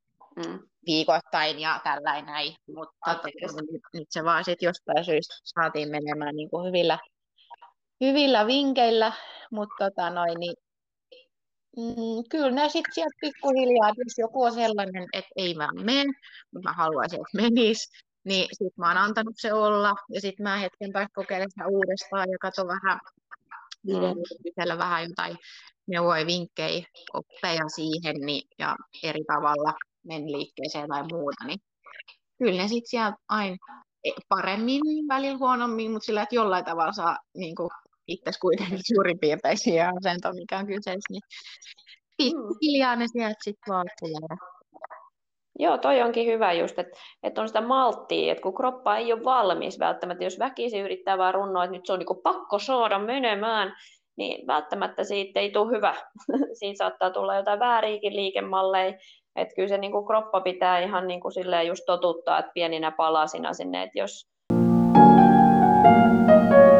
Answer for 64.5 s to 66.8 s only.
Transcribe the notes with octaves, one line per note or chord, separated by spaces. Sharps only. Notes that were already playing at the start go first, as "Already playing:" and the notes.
Already playing: A#2 F3 A#3 D4
D3 F#3 A#3 G#5
G5
G5
F#5
A2 F#3 A#3 F5
F5
D#5
C#5